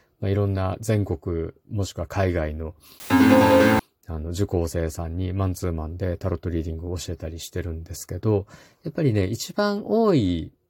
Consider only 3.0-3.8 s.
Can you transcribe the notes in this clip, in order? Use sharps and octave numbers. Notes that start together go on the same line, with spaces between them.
F#2 C4
A2
F#2 C5
F2
F#2 C5
A2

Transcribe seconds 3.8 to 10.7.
あの、受講生さんにマンツーマンでタロットリーディングを教えたりしてるんですけど、やっぱりね、一番多い